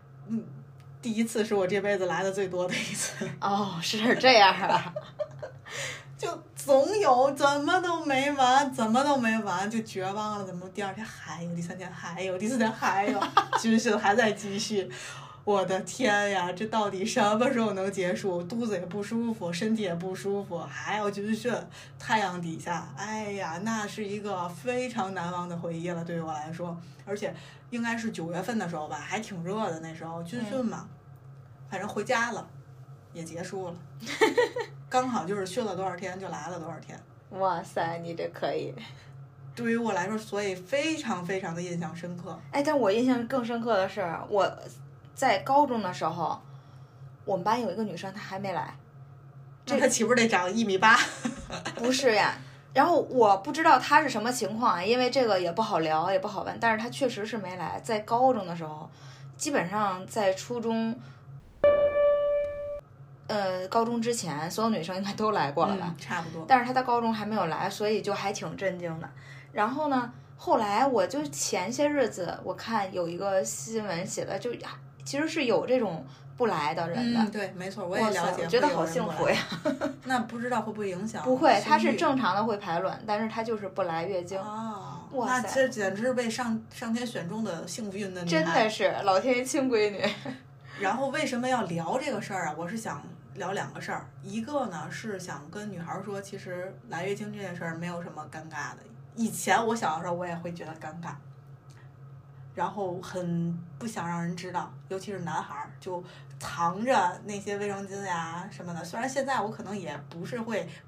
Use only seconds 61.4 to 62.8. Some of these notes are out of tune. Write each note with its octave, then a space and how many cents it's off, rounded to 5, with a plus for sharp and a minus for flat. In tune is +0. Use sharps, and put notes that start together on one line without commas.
D5 -20